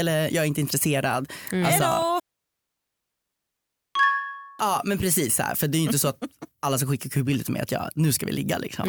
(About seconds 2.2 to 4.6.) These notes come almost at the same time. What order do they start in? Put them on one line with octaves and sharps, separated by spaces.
C#6 G#6 A6